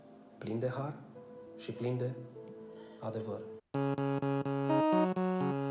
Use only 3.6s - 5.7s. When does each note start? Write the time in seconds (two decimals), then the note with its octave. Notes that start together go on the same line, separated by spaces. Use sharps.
3.74 C#3
3.98 C#3
4.22 C#3
4.45 C#3
4.69 D#4
4.92 F#3
5.16 F#3
5.40 C#3